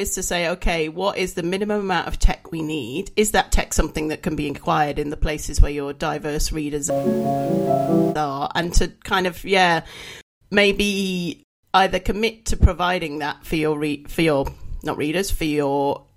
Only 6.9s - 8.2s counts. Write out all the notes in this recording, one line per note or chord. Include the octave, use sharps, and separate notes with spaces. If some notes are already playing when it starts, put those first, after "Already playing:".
Already playing: C#3 C#5
F#3 A3
C#3
E3 G3
C#3 E5
E3 G3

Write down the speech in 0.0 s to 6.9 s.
is to say, okay, what is the minimum amount of tech we need? Is that tech something that can be acquired in the places where your diverse readers